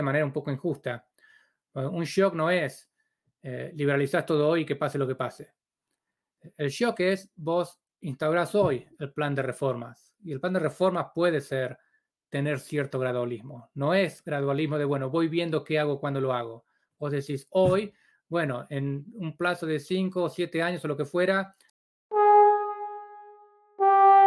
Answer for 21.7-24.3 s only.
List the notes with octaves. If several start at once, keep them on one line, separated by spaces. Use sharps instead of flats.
G#4
G4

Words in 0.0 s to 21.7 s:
de manera un poco injusta. Un shock no es eh, liberalizar todo hoy y que pase lo que pase. El shock es vos instaurás hoy el plan de reformas. Y el plan de reformas puede ser tener cierto gradualismo. No es gradualismo de, bueno, voy viendo qué hago cuando lo hago. Vos decís, hoy bueno, en un plazo de 5 o 7 años o lo que fuera,